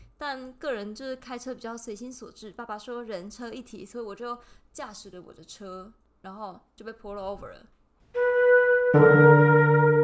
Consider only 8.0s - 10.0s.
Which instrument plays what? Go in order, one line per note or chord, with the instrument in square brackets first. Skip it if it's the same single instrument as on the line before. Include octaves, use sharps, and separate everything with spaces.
[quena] B4
[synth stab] D3 [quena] A#4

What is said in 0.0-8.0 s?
但个人就是开车比较随心所至。爸爸说人车一体，所以我就驾驶了我的车，然后就被 pull over 了。